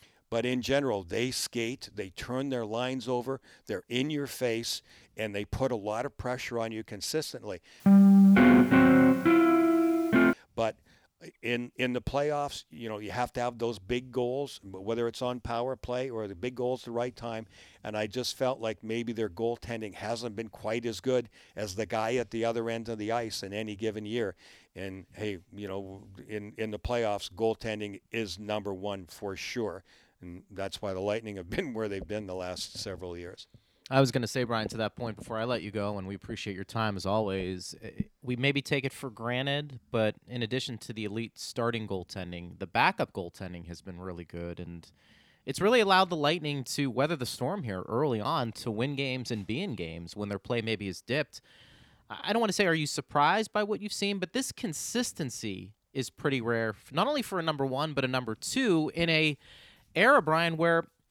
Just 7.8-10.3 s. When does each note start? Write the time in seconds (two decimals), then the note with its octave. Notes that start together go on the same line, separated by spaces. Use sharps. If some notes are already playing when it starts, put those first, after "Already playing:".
7.86 G3
8.36 A3 B3 C4 F4 F#4 G#4
8.71 F#3 C4 F#4 C5
9.26 E4 F4
10.13 A3 C4 F4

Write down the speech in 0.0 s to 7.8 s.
But in general, they skate, they turn their lines over, they're in your face, and they put a lot of pressure on you consistently.